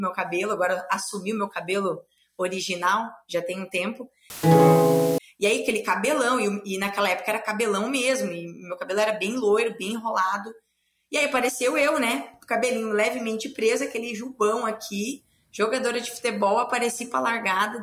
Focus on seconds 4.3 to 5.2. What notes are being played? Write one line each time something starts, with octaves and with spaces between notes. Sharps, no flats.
E3
C#3
C4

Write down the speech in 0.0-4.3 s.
do meu cabelo. Agora assumi o meu cabelo original, já tem um tempo.